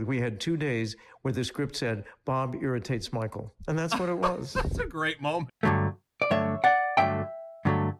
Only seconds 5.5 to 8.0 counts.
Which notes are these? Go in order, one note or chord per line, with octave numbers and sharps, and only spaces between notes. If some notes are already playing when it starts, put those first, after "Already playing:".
G2 D3 F#3 A3
D5
G2 D3 F#3 A3 C#5 E5
D5 F#5
G2 D3 F#3 A3 E5 G5
G2 D3 F#3 A3